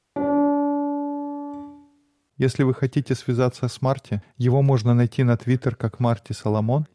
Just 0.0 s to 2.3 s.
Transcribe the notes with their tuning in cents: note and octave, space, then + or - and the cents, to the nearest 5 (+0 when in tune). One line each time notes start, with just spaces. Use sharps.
D4 -35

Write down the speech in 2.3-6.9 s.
Если вы хотите связаться с Марти, его можно найти на Твиттер как Марти Соломон.